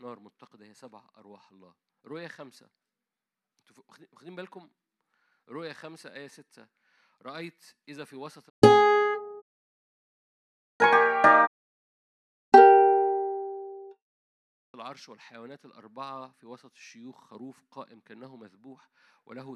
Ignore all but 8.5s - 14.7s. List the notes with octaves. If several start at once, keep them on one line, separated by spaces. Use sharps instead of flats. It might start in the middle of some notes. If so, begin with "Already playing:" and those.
G#4
A#4 G#5 C#6
G4
D#4 G4 D5 F5
G4 A#4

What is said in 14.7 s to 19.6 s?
العرش والحيوانات الأربعة في وسط الشيوخ خروف قائم كأنه مذبوح وله